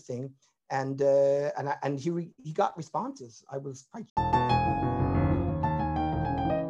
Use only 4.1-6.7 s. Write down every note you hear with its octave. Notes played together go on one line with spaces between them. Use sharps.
E1 A5
B2 A5
E1 G#5
F#1
B2
F#1
D#2
F3
D#2
D#2 A5
D#2 G#5
D#3 G5
E1 G5
C#3 G#5
G5
E3 D#5